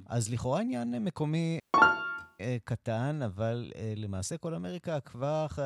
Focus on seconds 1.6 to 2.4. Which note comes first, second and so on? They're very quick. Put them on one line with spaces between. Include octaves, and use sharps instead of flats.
C#6 A5 F6